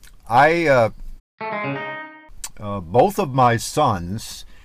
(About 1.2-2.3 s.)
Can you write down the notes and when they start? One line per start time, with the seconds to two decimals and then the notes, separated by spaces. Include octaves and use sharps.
1.41 A3
1.52 G#3
1.64 C#3
1.76 D#4